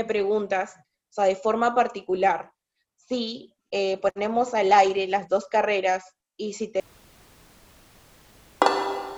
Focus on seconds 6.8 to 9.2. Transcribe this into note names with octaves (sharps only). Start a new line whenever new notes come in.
G4 A5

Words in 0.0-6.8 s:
preguntas, o sea, de forma particular, si eh, ponemos al aire las dos carreras y si te